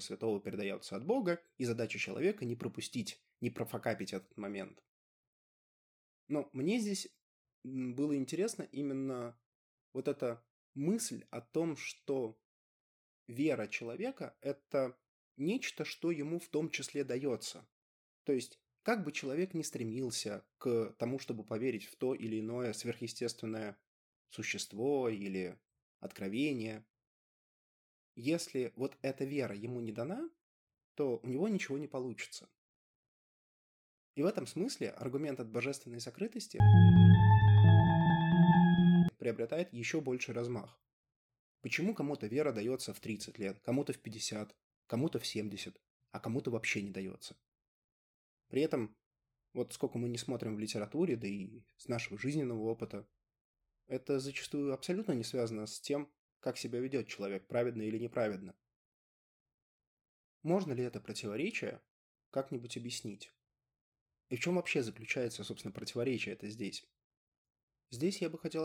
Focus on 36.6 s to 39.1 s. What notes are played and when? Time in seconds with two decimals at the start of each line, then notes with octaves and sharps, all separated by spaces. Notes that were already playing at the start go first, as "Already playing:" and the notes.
Already playing: G#2 G#5
36.74 F3
36.96 G#2 G#5
37.14 A5
37.19 G#2
37.31 A5
37.41 G#2
37.48 G#5
37.57 A5
37.64 E3 G#5
37.80 A5
37.87 E3 G#5
38.01 A5
38.10 E3 G#5
38.21 A5
38.31 F3 G#5
38.43 A5
38.53 F3 G#5
38.78 F3